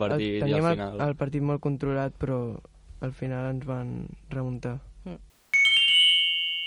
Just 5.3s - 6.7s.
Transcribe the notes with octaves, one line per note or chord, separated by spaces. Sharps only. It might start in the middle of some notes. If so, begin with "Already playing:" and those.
C#7
G7
F7
F#7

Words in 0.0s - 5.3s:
partit i teníem al el, final... el partit molt controlat, però al final ens van remuntar.